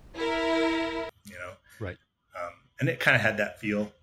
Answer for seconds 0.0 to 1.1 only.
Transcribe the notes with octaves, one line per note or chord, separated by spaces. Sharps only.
E4 A#4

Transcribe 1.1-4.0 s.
You know, right? Um, and it kind of had that feel.